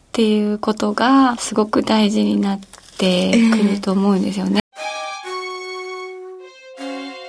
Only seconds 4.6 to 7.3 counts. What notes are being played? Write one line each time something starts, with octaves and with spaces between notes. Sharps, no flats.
D#5 G5 G#5 D6
F#4 C#6
C5
C#4 F#4 C5 F5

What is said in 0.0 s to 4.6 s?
ていうことがすごく大事になってくると思うんですよね。